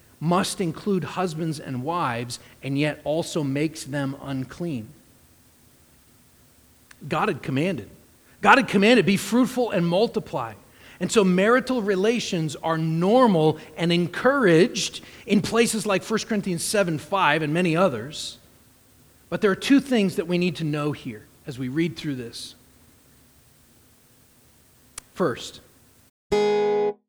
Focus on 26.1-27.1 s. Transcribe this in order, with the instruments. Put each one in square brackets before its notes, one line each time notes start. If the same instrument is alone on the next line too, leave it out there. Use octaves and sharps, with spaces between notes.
[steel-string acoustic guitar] D#3 G#3 B3 G#4